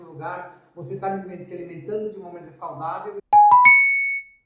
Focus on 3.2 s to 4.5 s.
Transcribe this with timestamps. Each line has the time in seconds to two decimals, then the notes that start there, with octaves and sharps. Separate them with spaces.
3.33 G#5
3.51 B5
3.65 C#7